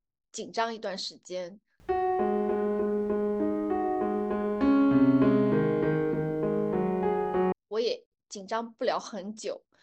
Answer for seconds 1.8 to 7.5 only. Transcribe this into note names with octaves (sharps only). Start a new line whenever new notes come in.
F#4
G#3
G#3
G#3
G#3
D#4
F#4
G#3
G#3
C#4
C3
G#3
D#3
D#3
D#3
G#3
F#3
G#4
F#3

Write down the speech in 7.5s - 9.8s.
我也紧张不了很久，